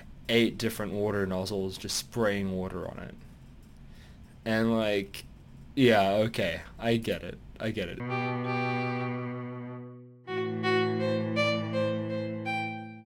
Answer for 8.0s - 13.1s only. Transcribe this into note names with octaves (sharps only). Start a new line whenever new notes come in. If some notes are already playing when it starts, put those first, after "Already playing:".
Already playing: B2
G4
G4
A2 E3 F#4
F#4
C5
D5
C5
C5
G5